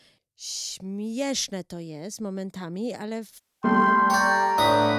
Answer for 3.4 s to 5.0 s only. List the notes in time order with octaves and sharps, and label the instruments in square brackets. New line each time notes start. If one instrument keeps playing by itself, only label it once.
[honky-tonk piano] G3 A3 [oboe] G5 [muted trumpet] C6
[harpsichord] C#5 D5 [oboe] G5 [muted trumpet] A#5
[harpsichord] A2 D3 D#6 [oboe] B4